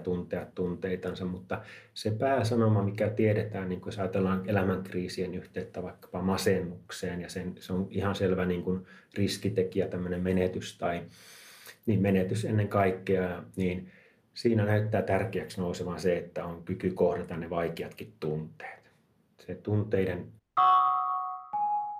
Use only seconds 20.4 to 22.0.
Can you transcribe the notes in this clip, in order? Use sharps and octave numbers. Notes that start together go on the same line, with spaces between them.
F#5 C#6 D#6 E6
G#5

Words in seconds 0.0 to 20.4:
tuntea tunteitansa, mutta se pääsanoma, mikä tiedetään, niin kun jos ajatellaan elämänkriisien yhteyttä vaikkapa masennukseen, ja sen, se on ihan selvä niin kuin riskitekijä, tämmöinen menetys tai niin menetys ennen kaikkea, niin siinä näyttää tärkeäksi nousevan se, että on kyky kohdata ne vaikeatkin tunteet. Se tunteiden